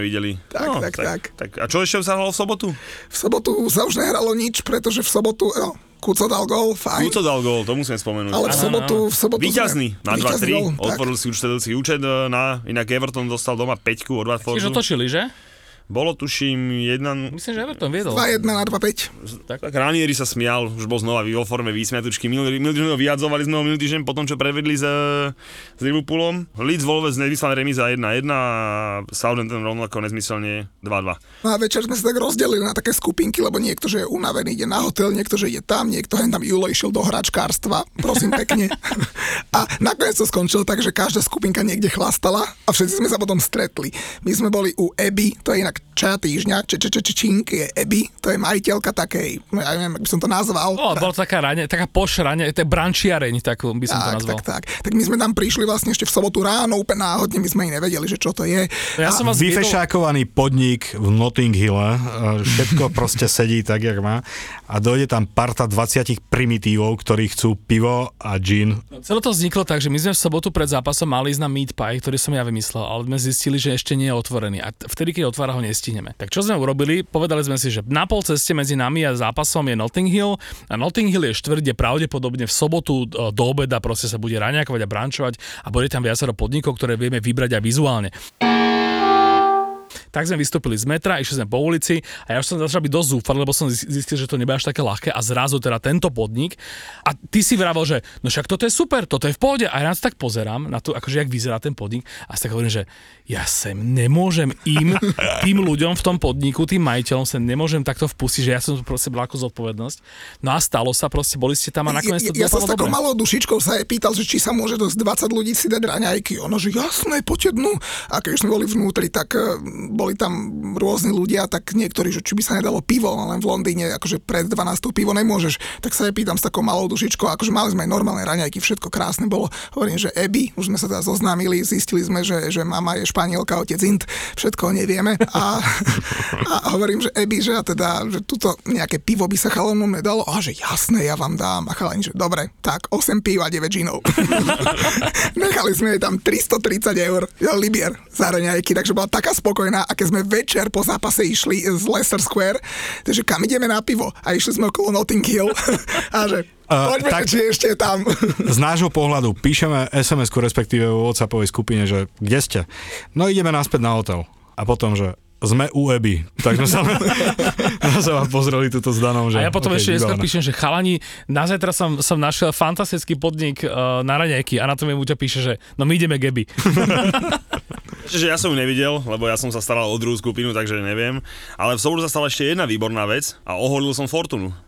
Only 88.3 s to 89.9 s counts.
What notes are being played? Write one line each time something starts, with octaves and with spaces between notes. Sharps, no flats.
A#3 E4 G#4 F#5
G4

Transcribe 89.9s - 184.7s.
Tak sme vystúpili z metra, išli sme po ulici a ja už som začal byť dosť zúfalý, lebo som zistil, že to nebude až také ľahké a zrazu teda tento podnik a ty si vravel, že no však toto je super, toto je v pohode a ja na tak pozerám, na to, akože jak vyzerá ten podnik a si tak hovorím, že ja sem nemôžem im, tým ľuďom v tom podniku, tým majiteľom sem nemôžem takto vpustiť, že ja som tu proste ako zodpovednosť. No a stalo sa, proste boli ste tam a nakoniec to ja, ja som s takou dobre. malou dušičkou sa jej pýtal, že či sa môže dosť 20 ľudí si dať raňajky. Ono, že jasné, poďte dnu. A keď už sme boli vnútri, tak eh, boli tam rôzni ľudia, tak niektorí, že či by sa nedalo pivo, len v Londýne, akože pred 12 pivo nemôžeš. Tak sa jej pýtam s takou malou dušičkou, akože mali sme aj normálne raňajky, všetko krásne bolo. Hovorím, že Ebi, už sme sa teda zoznámili, zistili sme, že, že mama je španielka, otec Int, všetko nevieme. A, a hovorím, že Ebi, že ja teda, že tuto nejaké pivo by sa chalanom nedalo. A že jasné, ja vám dám. A chalani, že dobre, tak 8 pív a 9 džinov. Nechali sme jej tam 330 eur libier za raňajky, takže bola taká spokojná. A keď sme večer po zápase išli z Leicester Square, takže kam ideme na pivo? A išli sme okolo Notting Hill. a že poďme, tak- či ešte tam. Z nášho pohľadu píšeme SMS-ku, respektíve v WhatsAppovej skupine, že kde ste? No ideme naspäť na hotel. A potom, že sme u Eby. Tak sme sa na seba pozreli túto s Danom, že... A ja potom okay, ešte vybavené. píšem, že chalani, na zajtra som, som našiel fantastický podnik uh, na raňajky a na to mi Muťa píše, že no my ideme Geby. Čiže ja som ju nevidel, lebo ja som sa staral o druhú skupinu, takže neviem. Ale v sobotu sa stala ešte jedna výborná vec a oholil som Fortunu.